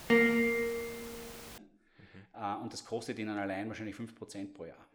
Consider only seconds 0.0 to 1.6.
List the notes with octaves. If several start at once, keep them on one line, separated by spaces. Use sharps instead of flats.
A#3